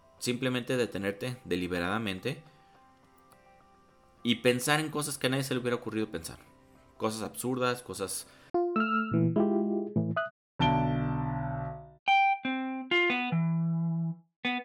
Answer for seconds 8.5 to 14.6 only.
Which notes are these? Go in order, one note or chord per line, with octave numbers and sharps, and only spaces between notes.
F4
A3 E6 F6
A#2 E3
G#3 E4 F4 G4
A2 E3
E5 D#6 F#6
B1 D3 A5 D7 G7
G5
C4
F4
B3
E3
B3